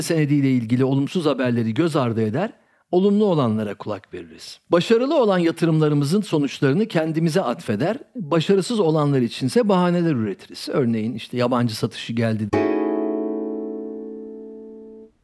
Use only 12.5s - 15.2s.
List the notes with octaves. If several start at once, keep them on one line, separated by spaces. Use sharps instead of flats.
A3 C#4 D#4 E4 F#4 G#4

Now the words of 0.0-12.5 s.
senediyle ilgili olumsuz haberleri göz ardı eder olumlu olanlara kulak veririz. Başarılı olan yatırımlarımızın sonuçlarını kendimize atfeder, başarısız olanlar içinse bahaneler üretiriz. Örneğin işte yabancı satışı geldi